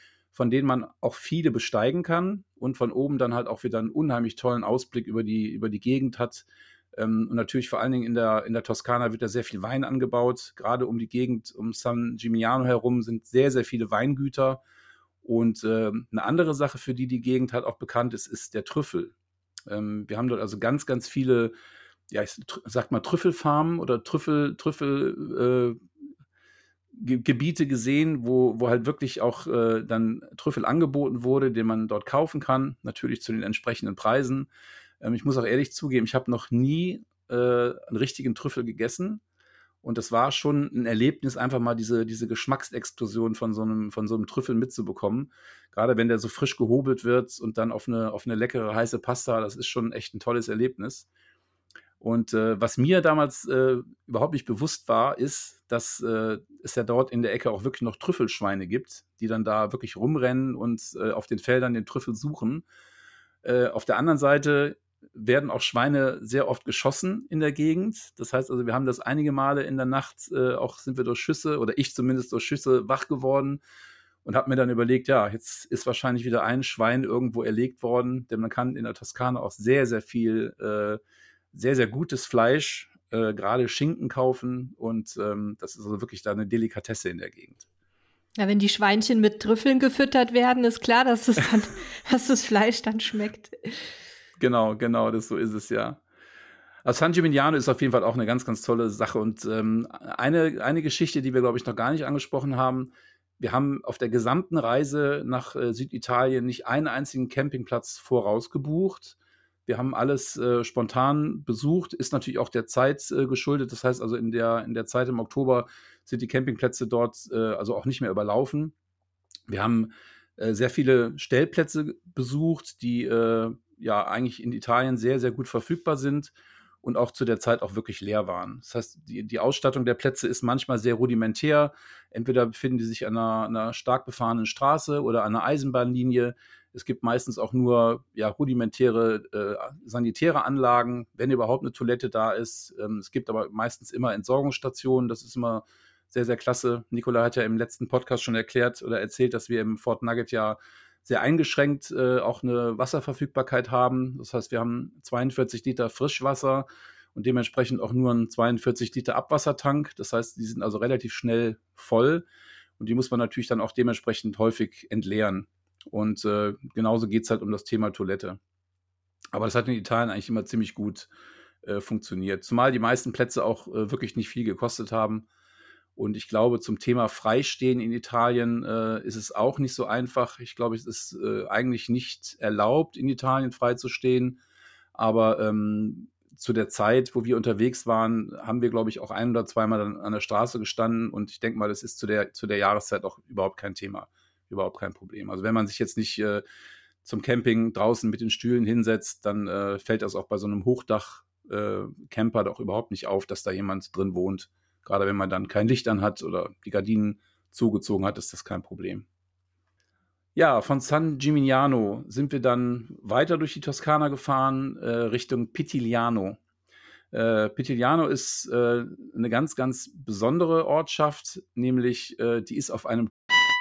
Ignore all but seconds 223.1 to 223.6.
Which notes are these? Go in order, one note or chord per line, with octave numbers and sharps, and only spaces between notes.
B5